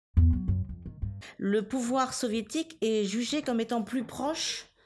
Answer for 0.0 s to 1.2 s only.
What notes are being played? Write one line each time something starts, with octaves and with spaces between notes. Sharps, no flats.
E2
F#3
F#2
F2
D#3
G2